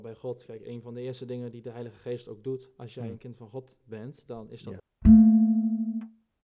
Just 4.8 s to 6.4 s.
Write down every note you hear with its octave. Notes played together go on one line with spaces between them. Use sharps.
A3 A#3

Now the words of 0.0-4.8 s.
bij God. Kijk, een van de eerste dingen die de Heilige Geest ook doet, als jij Hmm. een kind van God bent, dan is dat Ja.